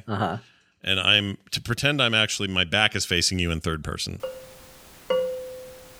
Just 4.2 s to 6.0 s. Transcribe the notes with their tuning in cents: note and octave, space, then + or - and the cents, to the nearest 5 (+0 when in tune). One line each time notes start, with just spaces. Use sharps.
C5 -15
C5 -40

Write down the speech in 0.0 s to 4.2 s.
Uh-huh. and I'm to pretend I'm actually my back is facing you in third person.